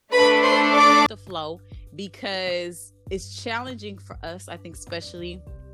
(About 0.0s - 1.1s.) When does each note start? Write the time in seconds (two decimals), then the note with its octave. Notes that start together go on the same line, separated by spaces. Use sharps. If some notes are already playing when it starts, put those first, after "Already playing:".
0.12 A3 D4 A4 B4 B5
0.43 C5 C6
0.73 D5 D6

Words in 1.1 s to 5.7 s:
the flow, because it's challenging for us. I think, especially